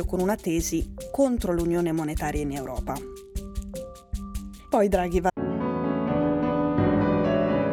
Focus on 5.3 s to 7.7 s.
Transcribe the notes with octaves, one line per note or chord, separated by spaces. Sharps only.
E2 B2 F#3 A3 C#4
B3
A3 C#4
F#1 E2 C#3 B3 D4
B3 D4
A1 G#2 F#3 D4 F#4
B4 D5
C#5 E5
E5
C#3 E3 B4 D5